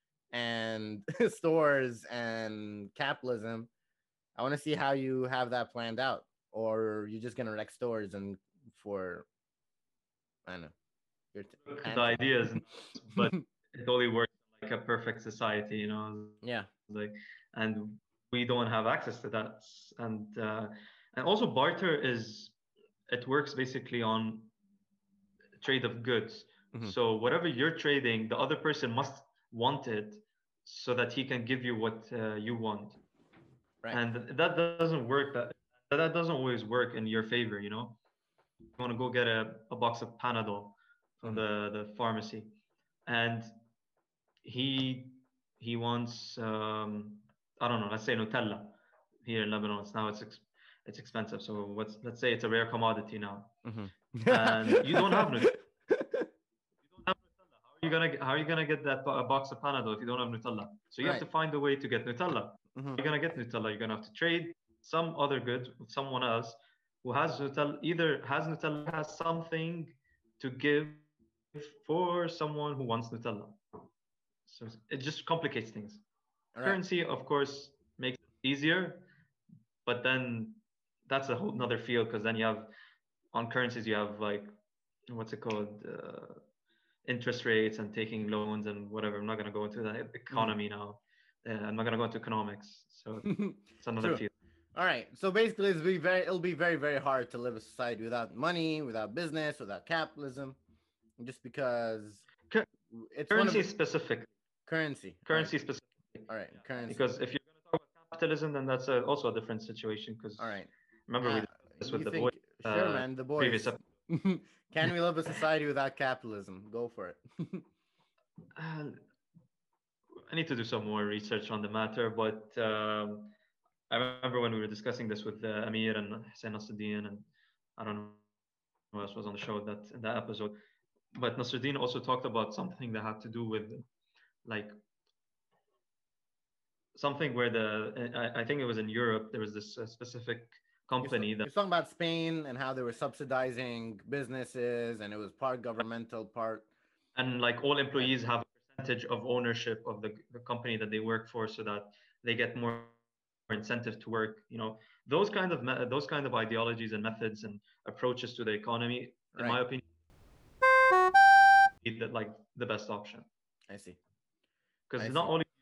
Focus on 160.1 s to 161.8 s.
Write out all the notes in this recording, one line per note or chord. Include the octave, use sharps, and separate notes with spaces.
C5
F#4
G5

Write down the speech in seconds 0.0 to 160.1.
and stores and capitalism. I want to see how you have that planned out, or you're just gonna wreck stores and for I don't know. T- the ideas, but it only works like a perfect society, you know. Yeah. Like, and we don't have access to that, and uh, and also barter is it works basically on trade of goods. Mm-hmm. So whatever you're trading, the other person must want it so that he can give you what uh, you want. Right. And that doesn't work. That that doesn't always work in your favor, you know you want to go get a, a box of Panadol from the, the pharmacy. And he he wants um, I don't know, let's say Nutella here in Lebanon. It's now it's ex- it's expensive. So what's let's say it's a rare commodity now, mm-hmm. and you don't have Nutella. You don't have Nutella. How are you gonna how are you gonna get that box of Panadol if you don't have Nutella? So you right. have to find a way to get Nutella. Mm-hmm. You're gonna get Nutella. You're gonna have to trade some other good with someone else who has Nutella either has Nutella has something to give for someone who wants Nutella. So it just complicates things. Right. Currency, of course, makes it easier, but then that's a whole another field because then you have on currencies you have like what's it called uh, interest rates and taking loans and whatever. I'm not going to go into that economy mm. now. Uh, I'm not going to go into economics. So it's another field. All right. So basically, it'll be very it'll be very very hard to live a society without money, without business, without capitalism, just because Cur- it's currency specific. Currency. Currency right. specific. All right. Currency. Because if you're going to talk about capitalism, then that's a, also a different situation. Because all right. Remember uh, we this with the think, boys. Sure, uh, man. The boys. Can we live a society without capitalism? Go for it. uh, I need to do some more research on the matter, but. Um, I remember when we were discussing this with uh, Amir and Hussein Nasruddin, and I don't know who else was on the show that in that episode. But Nasruddin also talked about something that had to do with like something where the I, I think it was in Europe there was this uh, specific company you're, that talking about Spain and how they were subsidizing businesses and it was part governmental part and like all employees have a percentage of ownership of the, the company that they work for so that they get more incentive to work you know. Those kind of me- those kind of ideologies and methods and approaches to the economy in right. my opinion